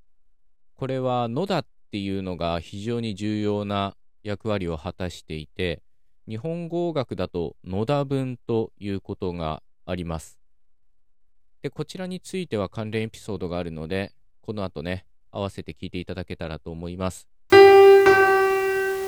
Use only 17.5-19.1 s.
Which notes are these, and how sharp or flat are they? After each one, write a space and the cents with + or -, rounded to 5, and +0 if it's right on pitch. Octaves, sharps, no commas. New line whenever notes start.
G4 +5
G4 -30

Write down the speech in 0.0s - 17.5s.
これはのだっていうのが非常に重要な役割を果たしていて日本語学だと野田文ということがあります。で、こちらについては関連エピソードがあるので、この後ね、合わせて聞いていただけたらと思います。